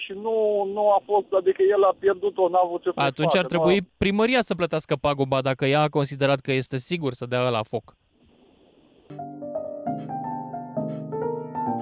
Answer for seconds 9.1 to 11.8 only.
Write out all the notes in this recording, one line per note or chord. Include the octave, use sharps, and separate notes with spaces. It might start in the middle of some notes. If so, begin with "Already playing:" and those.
Already playing: D3 G3 D4
F5
D5
D#5
D5
C3 D#3 A3 D4 F5
G5
A5
G5
F5
C3 D#3 A3 D#5
A4
A#4
A5
A#2 G5